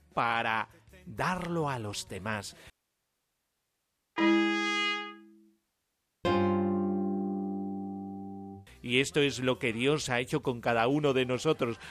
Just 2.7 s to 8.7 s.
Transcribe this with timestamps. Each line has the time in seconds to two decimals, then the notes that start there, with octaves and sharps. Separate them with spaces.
4.18 G#3 E4 G#4
6.25 G2 C#4 F4 C5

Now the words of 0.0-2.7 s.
para darlo a los demás.